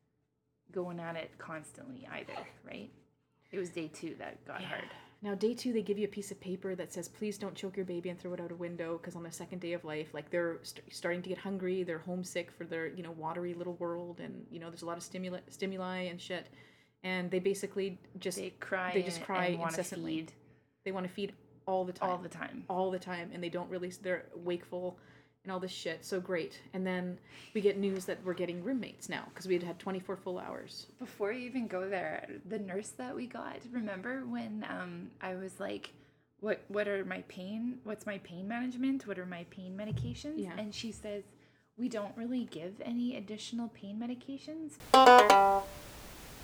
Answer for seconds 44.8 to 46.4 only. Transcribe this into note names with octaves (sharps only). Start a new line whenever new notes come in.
C4
B3
G#3
G3